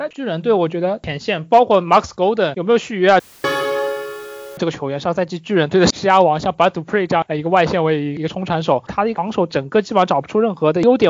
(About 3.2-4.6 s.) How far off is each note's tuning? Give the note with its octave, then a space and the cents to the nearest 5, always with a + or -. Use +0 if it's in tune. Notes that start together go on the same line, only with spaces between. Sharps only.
F4 +0 G#4 +20 C#5 +0